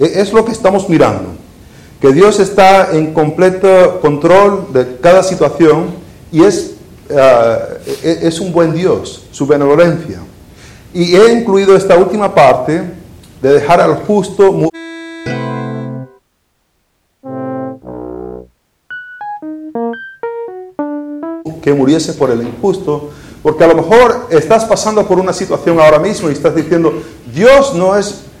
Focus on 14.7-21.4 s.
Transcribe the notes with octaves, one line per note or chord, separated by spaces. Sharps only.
E4
C3 A3 B4 C5 F#5
A2 C3 C4
B1
F#6
G#5
D#4
A#3
G6
A#4
F#4
D4
E4